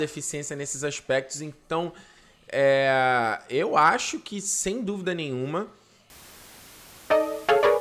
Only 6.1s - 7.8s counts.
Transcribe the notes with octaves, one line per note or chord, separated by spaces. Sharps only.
D#4 A4 D5 D#5
G#4 A4 C#5 F5
G#4 A#4 B4 C#5 D5